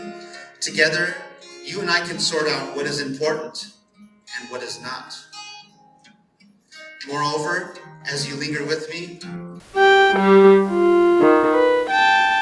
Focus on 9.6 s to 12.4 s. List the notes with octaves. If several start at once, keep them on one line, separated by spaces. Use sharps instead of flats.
G4 G5
G3 G4
F4
D#3
B4
G5 A5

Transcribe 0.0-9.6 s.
Together, you and I can sort out what is important and what is not. Moreover, as you linger with me,